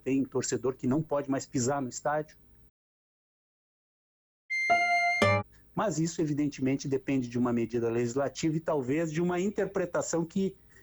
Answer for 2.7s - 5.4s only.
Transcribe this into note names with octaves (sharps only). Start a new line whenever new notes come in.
C7
F5
G#2 D5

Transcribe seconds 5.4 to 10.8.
Mas isso, evidentemente, depende de uma medida legislativa e talvez de uma interpretação que,